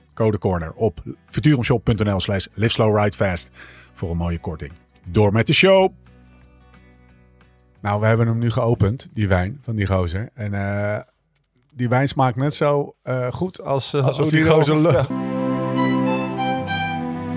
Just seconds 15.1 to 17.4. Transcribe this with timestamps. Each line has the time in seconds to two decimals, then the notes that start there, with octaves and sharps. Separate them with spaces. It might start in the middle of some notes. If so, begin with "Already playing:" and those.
Already playing: C3 G3 C4 E4
15.77 B5
16.07 A5
16.38 G5
16.67 G2 E3 B3 G5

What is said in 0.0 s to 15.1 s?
Code CORNER op futurumshop.nl slash live slow ride fast voor een mooie korting. Door met de show! Nou, we hebben hem nu geopend, die wijn van die gozer. En eh, die wijn smaakt net zo eh, goed als, eh, als, die die gozer, erover lu-